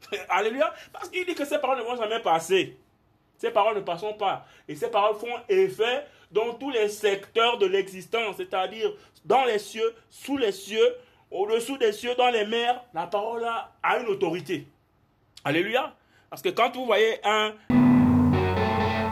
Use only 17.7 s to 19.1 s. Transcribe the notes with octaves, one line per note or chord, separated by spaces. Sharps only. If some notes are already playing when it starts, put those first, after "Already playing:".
Already playing: A2 D3 B3
F#2
F#2 F#3 F#4
A3 A4
F#2
A3 A4